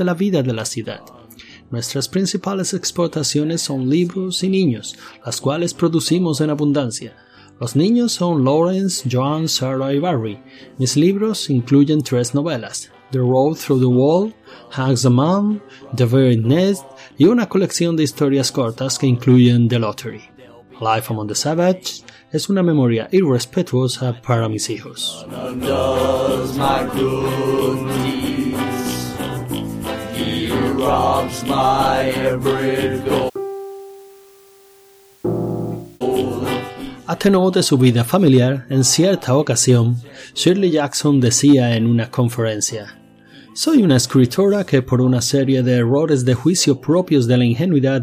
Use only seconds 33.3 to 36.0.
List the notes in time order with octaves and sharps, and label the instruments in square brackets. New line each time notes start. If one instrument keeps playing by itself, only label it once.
[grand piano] G4
A#1 A#2 E3 G3